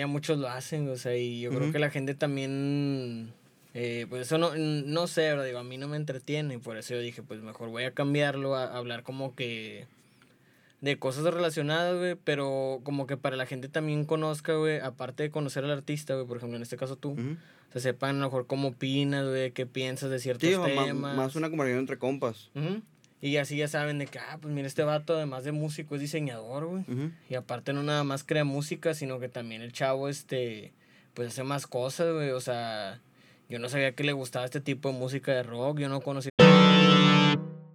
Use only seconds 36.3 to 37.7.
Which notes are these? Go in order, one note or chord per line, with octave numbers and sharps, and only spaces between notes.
D3 D#3 F#3 A4 B4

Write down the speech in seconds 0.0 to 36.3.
ya muchos lo hacen, o sea, y yo creo Ujú. que la gente también, eh, pues eso no, no sé, pero digo, a mí no me entretiene, y por eso yo dije, pues mejor voy a cambiarlo, a, a hablar como que de cosas relacionadas, güey, pero como que para la gente también conozca, güey, aparte de conocer al artista, güey, por ejemplo, en este caso tú, se sepan a lo mejor cómo opinas, güey, qué piensas de ciertos Sí, temas. más una conversación entre compas. Y así ya saben de que, ah, pues mira, este vato, además de músico, es diseñador, güey. Y aparte no nada más crea música, sino que también el chavo, este, pues hace más cosas, güey. O sea, yo no sabía que le gustaba este tipo de música de rock, yo no conocía